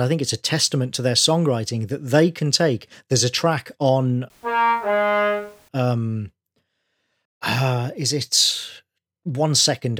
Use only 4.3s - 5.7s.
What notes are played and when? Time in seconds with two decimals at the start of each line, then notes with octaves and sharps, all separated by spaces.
4.45 A#3
4.83 G#3